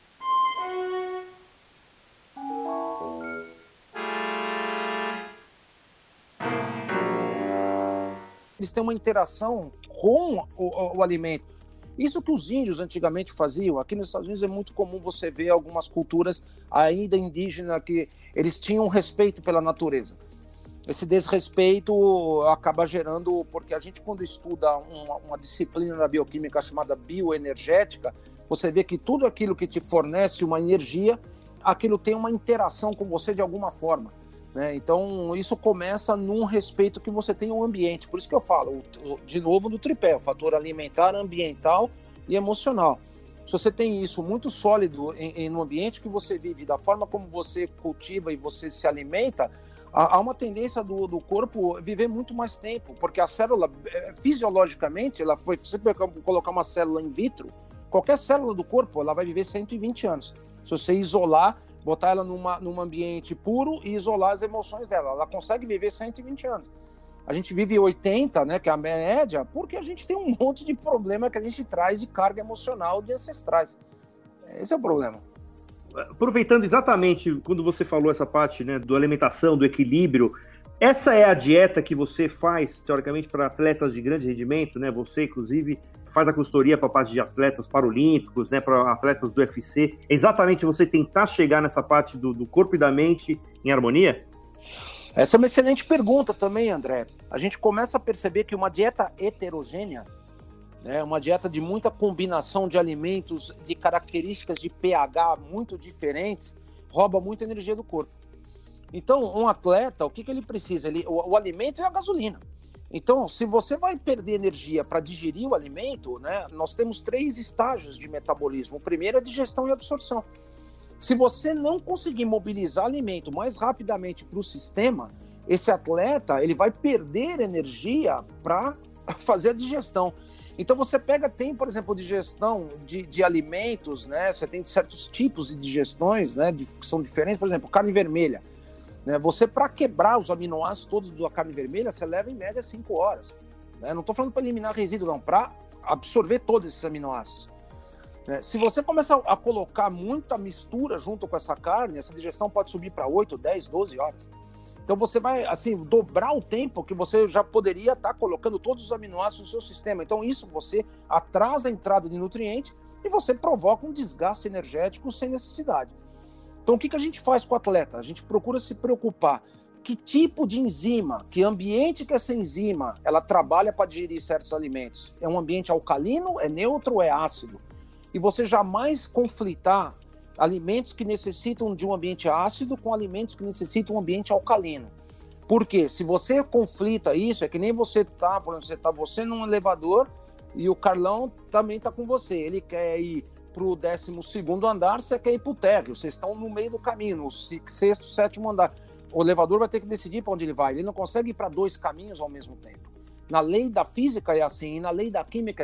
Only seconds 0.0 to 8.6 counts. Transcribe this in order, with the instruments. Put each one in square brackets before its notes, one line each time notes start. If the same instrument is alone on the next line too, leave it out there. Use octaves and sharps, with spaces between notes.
[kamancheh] C6
F#4
[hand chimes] C#4 G5 G#5
D#4 A#4
[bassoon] E4 [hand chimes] F#5 A5 C#6
[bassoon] E2
[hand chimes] F6 C#7
[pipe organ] G3 A3 F4 G#4
[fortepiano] C2 A2 A#3
[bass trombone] A#1 [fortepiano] F#3 G3 A#3
[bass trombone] G2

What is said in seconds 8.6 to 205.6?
eles têm uma interação com o, o, o alimento. Isso que os índios antigamente faziam, aqui nos Estados Unidos é muito comum você ver algumas culturas ainda indígenas que eles tinham respeito pela natureza. Esse desrespeito acaba gerando, porque a gente quando estuda uma, uma disciplina da bioquímica chamada bioenergética, você vê que tudo aquilo que te fornece uma energia, aquilo tem uma interação com você de alguma forma. Né? Então, isso começa num respeito que você tem ao ambiente. Por isso que eu falo, de novo, do tripé, o fator alimentar, ambiental e emocional. Se você tem isso muito sólido em, em, no ambiente que você vive, da forma como você cultiva e você se alimenta, há, há uma tendência do, do corpo viver muito mais tempo, porque a célula, eh, fisiologicamente, ela foi. Se você colocar uma célula in vitro, Qualquer célula do corpo, ela vai viver 120 anos. Se você isolar, botar ela numa, num ambiente puro e isolar as emoções dela, ela consegue viver 120 anos. A gente vive 80, né, que é a média, porque a gente tem um monte de problema que a gente traz de carga emocional de ancestrais. Esse é o problema. Aproveitando exatamente quando você falou essa parte, né, do alimentação, do equilíbrio, essa é a dieta que você faz, teoricamente, para atletas de grande rendimento, né? Você, inclusive, faz a consultoria para a parte de atletas paralímpicos, né? Para atletas do UFC. exatamente você tentar chegar nessa parte do, do corpo e da mente em harmonia? Essa é uma excelente pergunta também, André. A gente começa a perceber que uma dieta heterogênea, né, uma dieta de muita combinação de alimentos, de características de pH muito diferentes, rouba muita energia do corpo. Então, um atleta, o que, que ele precisa? Ele, o, o alimento é a gasolina. Então, se você vai perder energia para digerir o alimento, né, nós temos três estágios de metabolismo. O primeiro é digestão e absorção. Se você não conseguir mobilizar alimento mais rapidamente para o sistema, esse atleta ele vai perder energia para fazer a digestão. Então você pega, tem, por exemplo, digestão de, de alimentos, né? Você tem certos tipos de digestões, né? De, que são diferentes, por exemplo, carne vermelha. Né? Você, para quebrar os aminoácidos todos da carne vermelha, você leva em média 5 horas. Né? Não estou falando para eliminar resíduo, não, para absorver todos esses aminoácidos. Né? Se você começar a colocar muita mistura junto com essa carne, essa digestão pode subir para 8, 10, 12 horas. Então você vai assim dobrar o tempo que você já poderia estar tá colocando todos os aminoácidos no seu sistema. Então isso você atrasa a entrada de nutriente e você provoca um desgaste energético sem necessidade. Então, o que, que a gente faz com o atleta? A gente procura se preocupar que tipo de enzima, que ambiente que essa enzima ela trabalha para digerir certos alimentos. É um ambiente alcalino, é neutro é ácido? E você jamais conflitar alimentos que necessitam de um ambiente ácido com alimentos que necessitam um ambiente alcalino. Porque se você conflita isso, é que nem você tá, por exemplo, você tá você num elevador e o Carlão também tá com você. Ele quer ir para o 12 andar, você quer ir para o térreo, vocês estão no meio do caminho, no sexto, sétimo andar. O elevador vai ter que decidir para onde ele vai, ele não consegue ir para dois caminhos ao mesmo tempo. Na lei da física é assim, e na lei da química